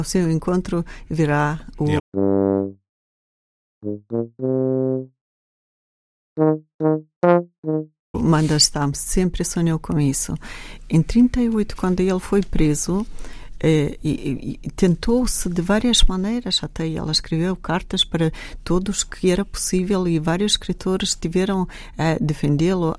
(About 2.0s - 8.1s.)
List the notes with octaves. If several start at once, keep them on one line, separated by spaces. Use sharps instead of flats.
G2
G#2
A#2
C3
D#3
D#3
F3
D#3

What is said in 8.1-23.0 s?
Mandelstam. Sempre sonhou com isso. Em 38, quando ele foi preso, eh, e, e tentou-se de várias maneiras, até ela escreveu cartas para todos que era possível e vários escritores tiveram a defendê-lo,